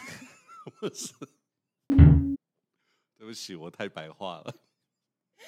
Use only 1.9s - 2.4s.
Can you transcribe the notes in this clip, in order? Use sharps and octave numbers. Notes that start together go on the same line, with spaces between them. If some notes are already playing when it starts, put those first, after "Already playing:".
Already playing: C#4
D#2 C#3